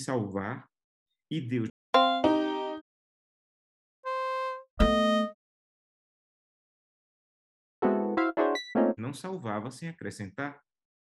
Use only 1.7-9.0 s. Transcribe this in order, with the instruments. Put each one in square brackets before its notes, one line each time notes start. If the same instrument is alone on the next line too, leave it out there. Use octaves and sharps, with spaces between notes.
[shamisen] C4 [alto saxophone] F5
[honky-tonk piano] D#4 [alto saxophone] G4
[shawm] C5
[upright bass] A3 B3 [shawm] D#5
[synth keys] G#3 B3 C4 E4 F#4 A4
E4 F#4 C5 E5 F5
D4 E4 F#4 G#4 C5 C#5
B6
A3 A#3 C4 C#4 D#4 F4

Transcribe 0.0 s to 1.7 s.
salvar e Deus